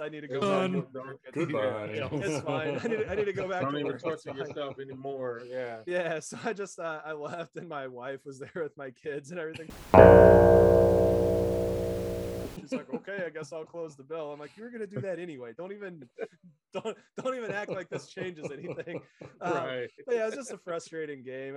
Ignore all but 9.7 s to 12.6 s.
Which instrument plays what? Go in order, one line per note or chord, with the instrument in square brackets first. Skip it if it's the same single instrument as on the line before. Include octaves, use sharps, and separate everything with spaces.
[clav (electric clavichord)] A#1 F#2